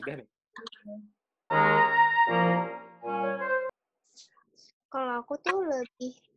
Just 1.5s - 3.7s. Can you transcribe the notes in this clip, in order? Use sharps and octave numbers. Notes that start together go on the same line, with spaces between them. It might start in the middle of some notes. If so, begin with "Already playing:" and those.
D#2 D#3 G#3 C#4 A#5
C2 A#2 F3 A#3 C#4
A#2 G3 C#4 G#5
C#5
C5